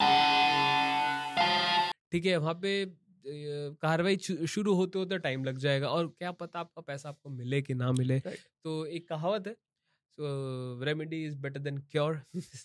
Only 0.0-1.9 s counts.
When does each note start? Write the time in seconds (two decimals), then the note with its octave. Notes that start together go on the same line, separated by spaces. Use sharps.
0.01 F#5 A5
1.37 F5 A5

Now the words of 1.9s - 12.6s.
ठीक है वहाँ पे कार्रवाई शुरू होते होते टाइम लग जाएगा और क्या पता आपका पैसा आपको मिले कि ना मिले। Right. तो एक कहावत है so remedy is better than cure